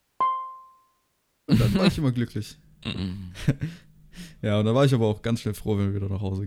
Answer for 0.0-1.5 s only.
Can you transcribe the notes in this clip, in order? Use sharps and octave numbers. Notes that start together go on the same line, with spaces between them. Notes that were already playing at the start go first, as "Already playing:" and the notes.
C6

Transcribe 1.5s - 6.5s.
Und dann war ich immer glücklich. Ja, und da war ich aber auch ganz schnell froh, wenn wir wieder nach Hause